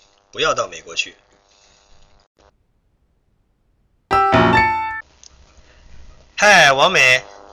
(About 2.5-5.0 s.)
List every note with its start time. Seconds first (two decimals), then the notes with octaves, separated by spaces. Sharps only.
4.11 G4 E6
4.32 A#1 F#2
4.53 A5 A6 C#7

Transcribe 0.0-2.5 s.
不要到美国去。